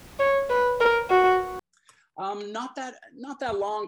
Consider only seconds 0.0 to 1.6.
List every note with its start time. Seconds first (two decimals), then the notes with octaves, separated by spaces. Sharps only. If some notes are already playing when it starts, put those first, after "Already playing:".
0.19 C#5
0.50 B4
0.80 A#4
1.10 F#4